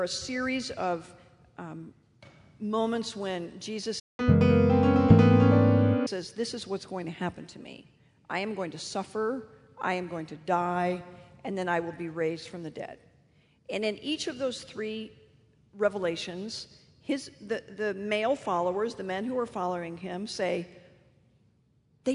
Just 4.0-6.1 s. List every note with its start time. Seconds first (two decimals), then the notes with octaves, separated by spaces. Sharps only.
4.19 B3
4.28 F#2 C#3 E3 G#3 A#3
4.41 B3
4.49 A#3
4.70 C4
4.83 C#4
4.96 C4
5.08 G#2 E3 A3 A#3
5.19 B3
5.30 C4
5.40 C#4
5.52 D4